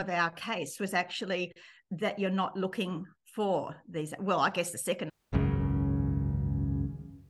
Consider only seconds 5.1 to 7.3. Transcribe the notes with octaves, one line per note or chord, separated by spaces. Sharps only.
G#1 C#2 F#2 C#3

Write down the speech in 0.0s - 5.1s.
of our case was actually that you're not looking for these well I guess the second